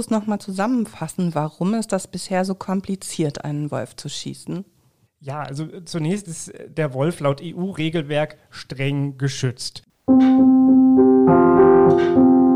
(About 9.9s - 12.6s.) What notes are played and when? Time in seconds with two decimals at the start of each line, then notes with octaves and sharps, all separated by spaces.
10.08 C4
10.38 C4
10.68 C4
10.97 G4
11.27 F3
11.57 G4
11.85 F3
12.16 C4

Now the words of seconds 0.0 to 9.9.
du es noch mal zusammenfassen, warum ist das bisher so kompliziert, einen Wolf zu schießen? Ja, also zunächst ist der Wolf laut EU-Regelwerk streng geschützt.